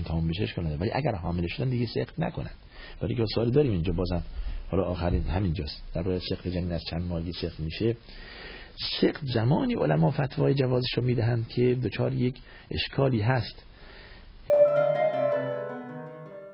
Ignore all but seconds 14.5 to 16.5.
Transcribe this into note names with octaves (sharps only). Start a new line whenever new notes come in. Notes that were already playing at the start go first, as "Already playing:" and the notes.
Already playing: D5
D3
E5
D#3 D#5 F5
G#3 D#5 F5
C3 D5 E5
C3 A4 B4
G#3
B3
D#3
D#3
G3